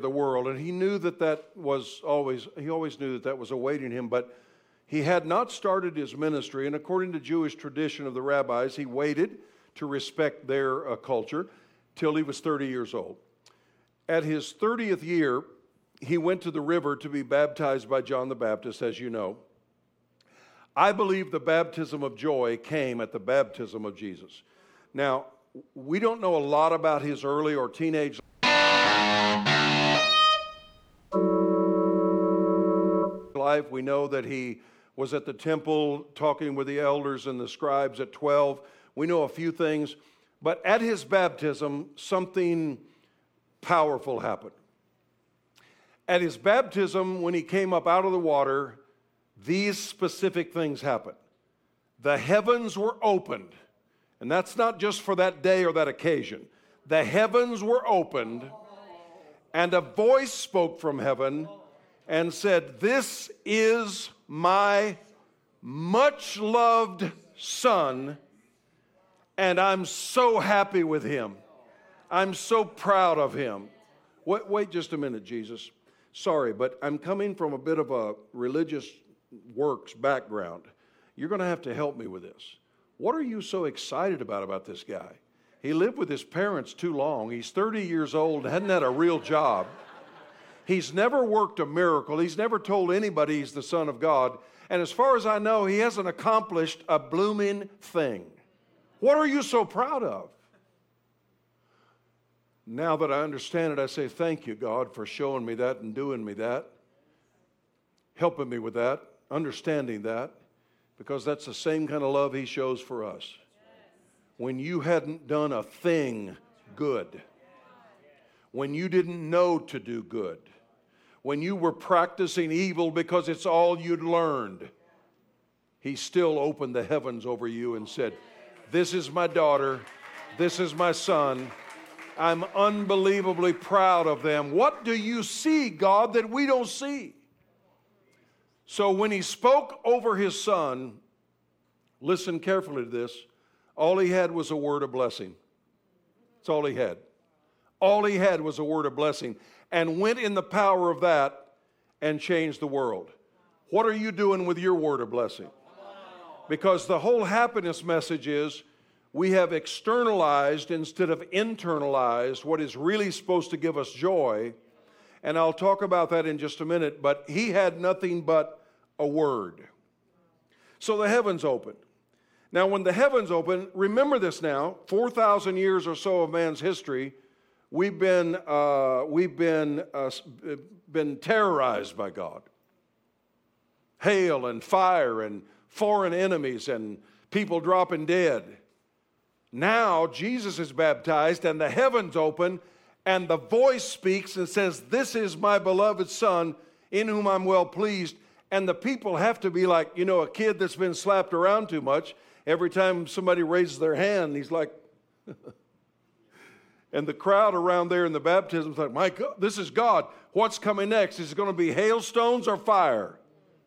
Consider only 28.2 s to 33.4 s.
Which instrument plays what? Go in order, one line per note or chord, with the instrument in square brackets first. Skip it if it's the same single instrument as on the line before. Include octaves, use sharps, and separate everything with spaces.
[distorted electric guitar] B3 D4
G#2
D2
D#5
[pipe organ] F#3 G3 E4 F#4 A4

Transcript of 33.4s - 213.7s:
life. We know that he was at the temple talking with the elders and the scribes at 12. We know a few things. But at his baptism, something powerful happened. At his baptism, when he came up out of the water, these specific things happened. The heavens were opened and that's not just for that day or that occasion. The heavens were opened, and a voice spoke from heaven and said, This is my much loved Son, and I'm so happy with him. I'm so proud of him. Wait, wait just a minute, Jesus. Sorry, but I'm coming from a bit of a religious works background. You're going to have to help me with this. What are you so excited about about this guy? He lived with his parents too long. He's 30 years old hadn't had a real job. He's never worked a miracle. He's never told anybody he's the Son of God. And as far as I know, he hasn't accomplished a blooming thing. What are you so proud of? Now that I understand it, I say, Thank you, God, for showing me that and doing me that, helping me with that, understanding that because that's the same kind of love He shows for us. When you hadn't done a thing good, when you didn't know to do good, when you were practicing evil because it's all you'd learned, He still opened the heavens over you and said, This is my daughter, this is my son. I'm unbelievably proud of them. What do you see, God, that we don't see? So when he spoke over his son, listen carefully to this, all he had was a word of blessing. That's all he had. All he had was a word of blessing and went in the power of that and changed the world. What are you doing with your word of blessing? Because the whole happiness message is we have externalized instead of internalized what is really supposed to give us joy and I'll talk about that in just a minute, but he had nothing but a word. So the heavens opened. Now, when the heavens open, remember this now 4,000 years or so of man's history, we've been, uh, we've been, uh, been terrorized by God. Hail and fire and foreign enemies and people dropping dead. Now, Jesus is baptized and the heavens open and the voice speaks and says, This is my beloved Son in whom I'm well pleased. And the people have to be like, you know, a kid that's been slapped around too much. Every time somebody raises their hand, he's like, and the crowd around there in the baptism is like, my God, this is God. What's coming next? Is it going to be hailstones or fire?